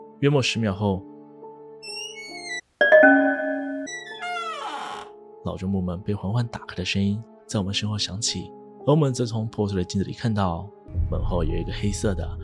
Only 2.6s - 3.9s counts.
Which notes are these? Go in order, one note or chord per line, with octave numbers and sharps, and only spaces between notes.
D5
D#5
C#4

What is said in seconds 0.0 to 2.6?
约莫十秒后，